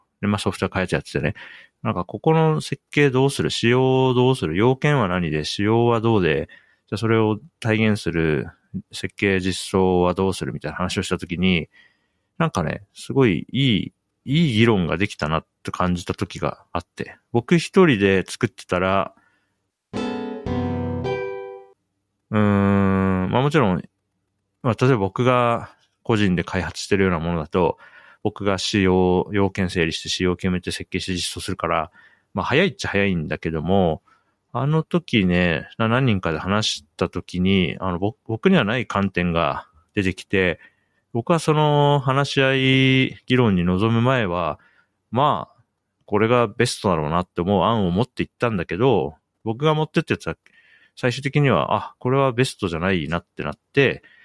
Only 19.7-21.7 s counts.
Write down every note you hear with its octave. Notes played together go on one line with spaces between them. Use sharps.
G#3 B3 C#4 F#4 A4
F#2 C3 E3 B3
G4 B4 G5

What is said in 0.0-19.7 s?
まあ、ソフトウェア開発やっててね、なんかここの設計どうする？仕様どうする？要件は何で？仕様はどうで、じゃそれを体現する設計実装はどうする？みたいな話をしたときに、なんかね、すごいいい、いい議論ができたなって感じた時があって、僕一人で作ってたら、